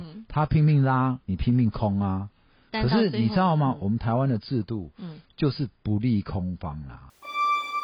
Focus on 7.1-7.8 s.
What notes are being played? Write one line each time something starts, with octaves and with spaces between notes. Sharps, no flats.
D6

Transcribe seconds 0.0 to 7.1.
嗯、他拼命拉，你拼命空啊。可是你知道吗？我们台湾的制度，嗯，就是不利空方啊。